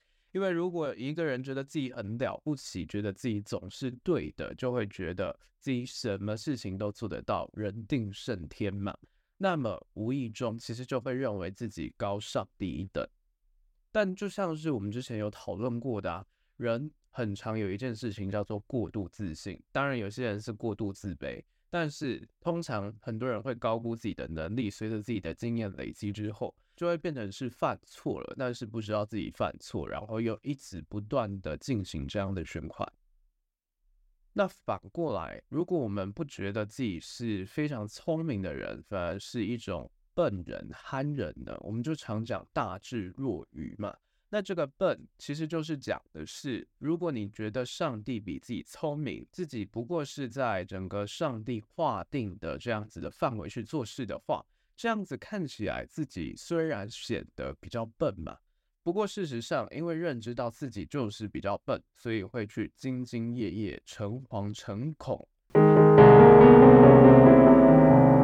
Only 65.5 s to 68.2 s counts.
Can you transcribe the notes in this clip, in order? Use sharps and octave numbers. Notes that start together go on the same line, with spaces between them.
D#3 G#3
D#3 G#3
C2 G#3
C2 A#3
C2 B3
C2 C4
C3 C#4
C3 C4
C3 E4
C3
D#3
C2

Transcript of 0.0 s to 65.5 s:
因为如果一个人觉得自己很了不起，觉得自己总是对的，就会觉得自己什么事情都做得到，人定胜天嘛。那么无意中其实就会认为自己高上第一等。但就像是我们之前有讨论过的啊，人。很常有一件事情叫做过度自信，当然有些人是过度自卑，但是通常很多人会高估自己的能力，随着自己的经验累积之后，就会变成是犯错了，但是不知道自己犯错，然后又一直不断的进行这样的循环。那反过来，如果我们不觉得自己是非常聪明的人，反而是一种笨人、憨人呢？我们就常讲大智若愚嘛。那这个笨其实就是讲的是，如果你觉得上帝比自己聪明，自己不过是在整个上帝划定的这样子的范围去做事的话，这样子看起来自己虽然显得比较笨嘛，不过事实上，因为认知到自己就是比较笨，所以会去兢兢业业、诚惶诚恐，